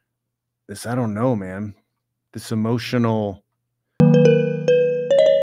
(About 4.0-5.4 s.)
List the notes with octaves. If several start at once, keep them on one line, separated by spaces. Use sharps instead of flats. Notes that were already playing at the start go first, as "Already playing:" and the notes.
Already playing: D#3 F#3 A#3 B4
B4
A#4
B4
C#5
D#5
C#5